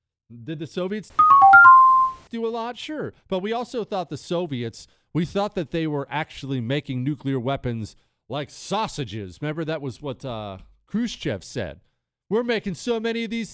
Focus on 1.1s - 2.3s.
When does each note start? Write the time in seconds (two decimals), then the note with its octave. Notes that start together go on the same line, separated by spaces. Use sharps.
1.19 D#6
1.30 C#6
1.42 G5
1.53 F6
1.65 C6